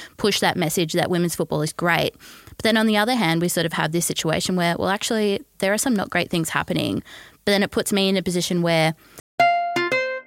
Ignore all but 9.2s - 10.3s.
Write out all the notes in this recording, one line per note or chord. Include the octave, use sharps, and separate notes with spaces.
F5
F4
C5